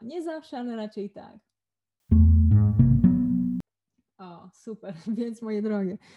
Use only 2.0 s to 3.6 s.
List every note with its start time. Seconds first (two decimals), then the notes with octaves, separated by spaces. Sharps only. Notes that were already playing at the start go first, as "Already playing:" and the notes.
2.11 E2 A3
2.51 G#2
2.79 G#1 C3 A#3
3.04 F#3 B3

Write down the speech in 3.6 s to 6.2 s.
O, super, więc moje drogie,